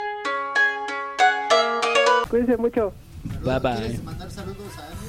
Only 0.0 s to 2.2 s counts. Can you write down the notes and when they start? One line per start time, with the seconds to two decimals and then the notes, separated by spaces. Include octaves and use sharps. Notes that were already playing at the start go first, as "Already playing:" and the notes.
Already playing: G#4
0.25 C#4
0.55 G#4 G#5
0.88 C#4
1.19 G#4 F#5
1.50 A#3 E5
1.82 A#3 D#5
1.95 C#5
2.06 B4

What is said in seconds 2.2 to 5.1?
Cuídense mucho. Bye, bye. ¿Quieres mandar saludos a alguien?